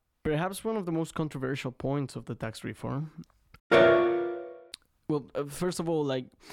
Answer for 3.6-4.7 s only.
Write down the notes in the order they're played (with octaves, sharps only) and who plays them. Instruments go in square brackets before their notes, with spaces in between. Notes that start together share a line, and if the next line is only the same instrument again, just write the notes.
[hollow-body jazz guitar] F4 A#4 B4 C#5 D5 E5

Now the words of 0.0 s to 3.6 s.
perhaps one of the most controversial points of the tax reform